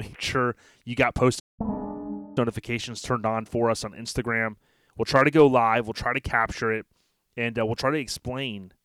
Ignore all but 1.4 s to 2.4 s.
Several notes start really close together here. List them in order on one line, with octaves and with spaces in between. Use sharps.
A3 B3 G#3 D4